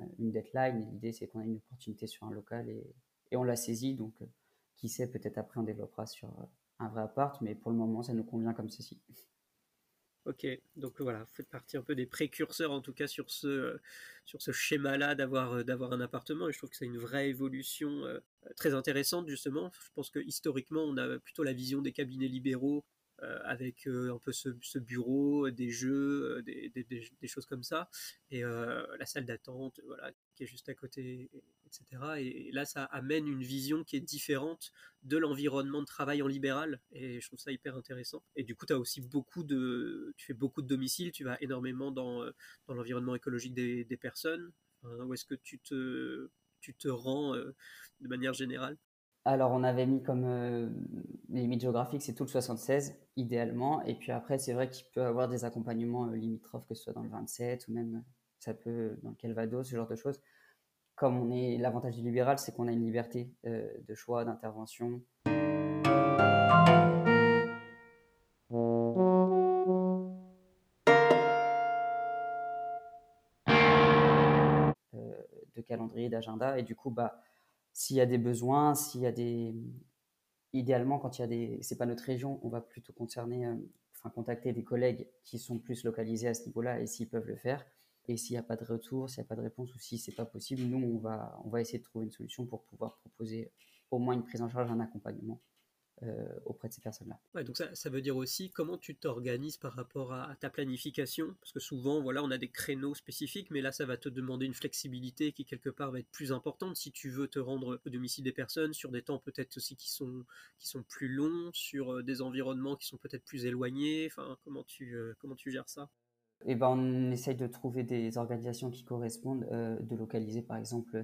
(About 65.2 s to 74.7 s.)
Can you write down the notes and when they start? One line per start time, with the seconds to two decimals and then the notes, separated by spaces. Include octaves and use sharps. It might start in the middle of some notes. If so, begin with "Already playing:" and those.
65.26 G2 D3 D#4
65.85 C#3 E4 G4
66.18 E2 G#2 G4 F5
66.49 E3 C6 D6
66.66 F3 A3 B3 F4 B4 E5
67.06 A2 A#3 A#4
68.52 A#2
68.95 F#3
69.29 F#4
69.67 F#3
70.87 D3 A#4 F5
71.10 F5
73.48 D2 A#3